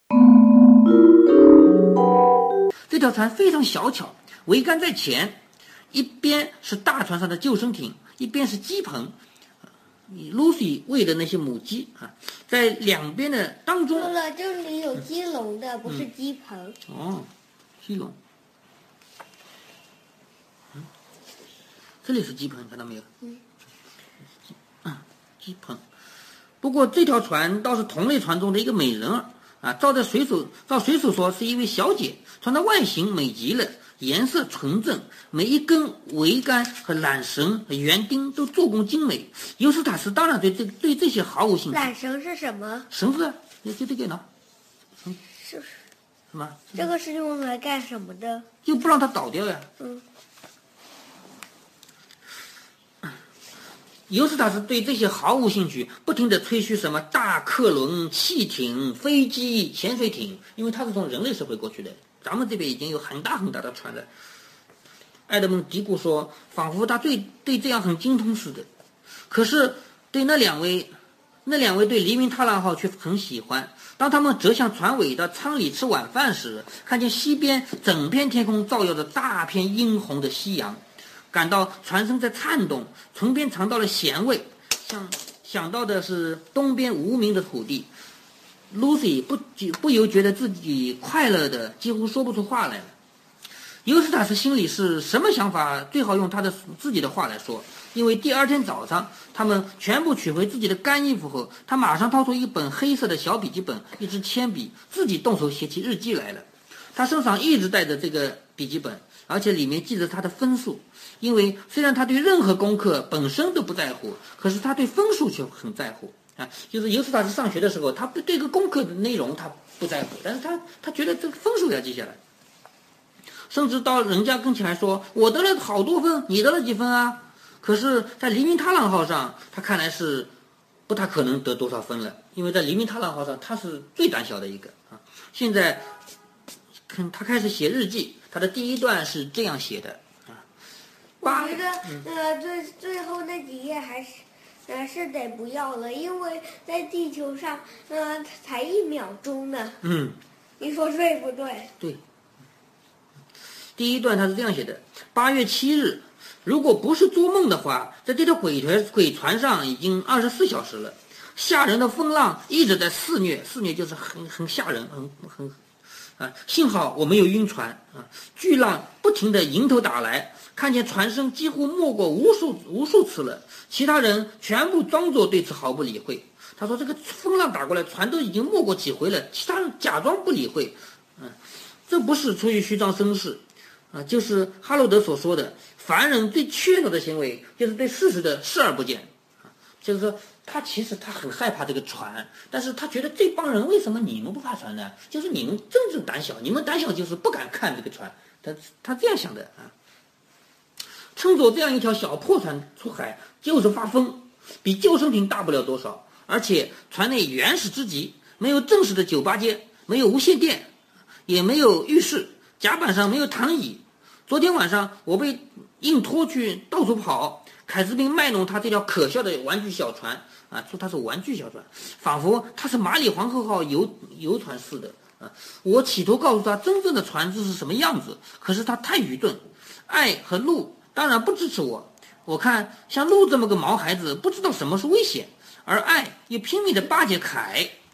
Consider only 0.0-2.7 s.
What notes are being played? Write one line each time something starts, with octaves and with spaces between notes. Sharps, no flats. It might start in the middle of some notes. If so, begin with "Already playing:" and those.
A3 B3 C4 D5
E4 F4 A#4
C#4 D#4 G4 A4 A#4 C#5
F#3 G4 G#4
A#4 B4 F#5 G5 B5
G4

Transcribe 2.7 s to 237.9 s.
这条船非常小巧，桅杆在前，一边是大船上的救生艇，一边是鸡棚。Lucy 喂的那些母鸡啊，在两边的当中。这里有鸡笼的，不是鸡棚。哦，鸡笼。嗯，这里是鸡棚，看到没有？嗯。不过这条船倒是同类船中的一个美人儿啊，照在水手，照水手说是一位小姐，船的外形美极了。颜色纯正，每一根桅杆和缆绳和园钉都做工精美。尤斯塔斯当然对这对这些毫无兴趣。缆绳是什么？绳子，就这个呢。是什么？这个是用来干什么的？就不让它倒掉呀。嗯。尤斯塔斯对这些毫无兴趣，不停的吹嘘什么大客轮、汽艇、飞机、潜水艇，因为他是从人类社会过去的。咱们这边已经有很大很大的船了。爱德蒙嘀咕说：“仿佛他对对这样很精通似的。”可是对那两位，那两位对黎明踏浪号却很喜欢。当他们折向船尾到舱里吃晚饭时，看见西边整片天空照耀着大片殷红的夕阳，感到船身在颤动，唇边尝到了咸味，想想到的是东边无名的土地。Lucy 不 不由觉得自己快乐的几乎说不出话来了。尤斯塔斯心里是什么想法？最好用他的自己的话来说。因为第二天早上，他们全部取回自己的干衣服后，他马上掏出一本黑色的小笔记本，一支铅笔，自己动手写起日记来了。他身上一直带着这个笔记本，而且里面记着他的分数。因为虽然他对任何功课本身都不在乎，可是他对分数却很在乎。啊，就是尤斯塔斯上学的时候，他不对个功课的内容他不在乎，但是他他觉得这个分数要记下来，甚至到人家跟前来说，我得了好多分，你得了几分啊？可是，在黎明踏浪号上，他看来是不太可能得多少分了，因为在黎明踏浪号上他是最胆小的一个啊。现在，他开始写日记，他的第一段是这样写的。我觉得呃最最后那几页还是还是得不要了，因为在地球上呃才一秒钟呢。嗯，你说对不对？对。第一段他是这样写的：八月七日，如果不是做梦的话，在这条鬼船鬼船上已经二十四小时了。吓人的风浪一直在肆虐，肆虐就是很很吓人，很很啊！幸好我没有晕船啊！巨浪不停地迎头打来，看见船身几乎没过无数无数次了。其他人全部装作对此毫不理会。他说：“这个风浪打过来，船都已经没过几回了。”其他人假装不理会。嗯，这不是出于虚张声势。啊，就是哈罗德所说的，凡人最缺少的行为，就是对事实的视而不见。啊，就是说，他其实他很害怕这个船，但是他觉得这帮人为什么你们不怕船呢？就是你们真正胆小，你们胆小就是不敢看这个船。他他这样想的啊。乘坐这样一条小破船出海，就是发疯，比救生艇大不了多少。而且船内原始之极，没有正式的酒吧间，没有无线电，也没有浴室，甲板上没有躺椅。昨天晚上我被硬拖去到处跑，凯斯宾卖弄他这条可笑的玩具小船啊，说他是玩具小船，仿佛他是马里皇后号游游船似的啊。我企图告诉他真正的船只是什么样子，可是他太愚钝。爱和路当然不支持我。我看像路这么个毛孩子，不知道什么是危险，而爱又拼命的巴结凯